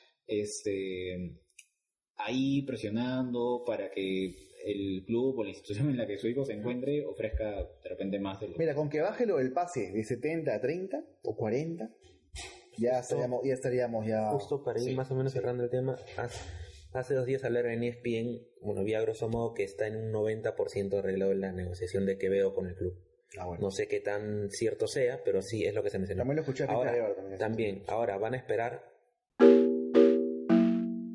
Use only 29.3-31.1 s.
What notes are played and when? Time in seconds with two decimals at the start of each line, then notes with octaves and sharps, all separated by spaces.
29.40 B3 E4 G4 A#4 C#5
29.94 B3 E4 G4 A#4 C#5
30.49 F#3 A#3 E4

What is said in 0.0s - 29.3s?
este, ahí presionando para que el club o la institución en la que su hijo se encuentre ofrezca de repente más de lo Mira, con que baje lo del pase de 70 a 30 o 40, ya estaríamos, ya estaríamos ya... Justo para ir sí, más o menos cerrando el tema, hace, hace dos días hablaron en ESPN, bueno, vi a grosso modo que está en un 90% arreglado la negociación de Quevedo con el club. Ah, bueno. No sé qué tan cierto sea, pero sí es lo que se mencionó. También lo escuché ahora, también. también, ahora van a esperar